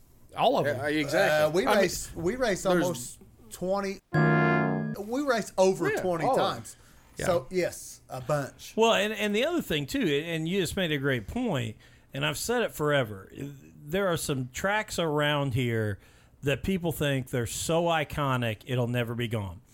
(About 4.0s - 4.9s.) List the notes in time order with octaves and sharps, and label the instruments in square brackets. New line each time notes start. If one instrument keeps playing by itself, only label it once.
[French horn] F#2 [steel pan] D#3 [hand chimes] A3 G#6 [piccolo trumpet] F4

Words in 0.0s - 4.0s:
All of Yeah, them. exactly. Uh, we I mean, race, we race almost twenty.